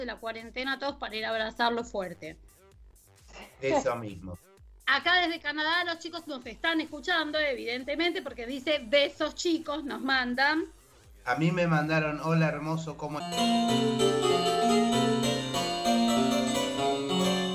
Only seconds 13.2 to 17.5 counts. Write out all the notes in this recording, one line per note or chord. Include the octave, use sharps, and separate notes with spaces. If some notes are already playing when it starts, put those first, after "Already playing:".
Already playing: F3
B4
A#3 A#4 C5
C3 A4 B4
D4 G4 A4
F#4 G#4
F3
G4 A4
A#3
G#4 A#4
C3 A4 B4
D4 A#4 C5
F3 B4 C#5
A#3 C5 D5
D5 E5
C3
C5 D5
D4
B4 C#5
C#3
F#3
C#5
C5 D5